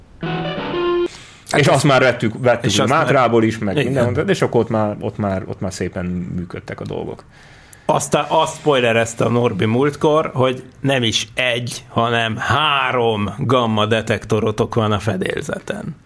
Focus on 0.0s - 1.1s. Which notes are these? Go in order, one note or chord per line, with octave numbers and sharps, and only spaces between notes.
E3 F#4
C#5 D5
G2 C#3 A#4 B4 A5
F4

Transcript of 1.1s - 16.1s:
Hát és azt már vettük, vettük és Mátrából is, meg minden, és akkor ott már, ott, már, ott már szépen működtek a dolgok. Aztán azt spoilerezte a Norbi múltkor, hogy nem is egy, hanem három gamma detektorotok van a fedélzeten.